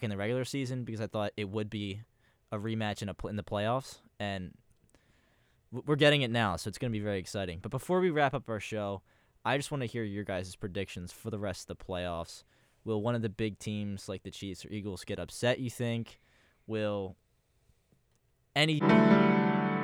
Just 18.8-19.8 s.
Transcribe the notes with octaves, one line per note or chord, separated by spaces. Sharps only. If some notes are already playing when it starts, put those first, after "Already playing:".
Already playing: D3 E3 F#3 G3
A3
G3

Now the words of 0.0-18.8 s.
in the regular season because I thought it would be a rematch in a in the playoffs, and we're getting it now, so it's gonna be very exciting. But before we wrap up our show, I just want to hear your guys' predictions for the rest of the playoffs. Will one of the big teams like the Chiefs or Eagles get upset, you think? Will any